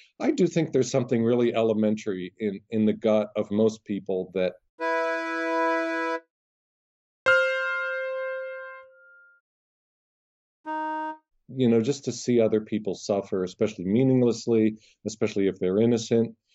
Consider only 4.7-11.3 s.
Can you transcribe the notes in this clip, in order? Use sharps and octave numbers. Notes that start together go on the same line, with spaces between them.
E4 B4
C5 F6
D#4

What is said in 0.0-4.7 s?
I do think there's something really elementary in in the gut of most people that